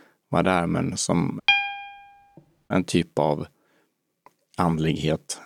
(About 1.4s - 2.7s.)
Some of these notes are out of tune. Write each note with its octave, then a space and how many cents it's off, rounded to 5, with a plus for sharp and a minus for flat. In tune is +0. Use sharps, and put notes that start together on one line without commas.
G5 +45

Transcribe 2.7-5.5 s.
en typ av andlighet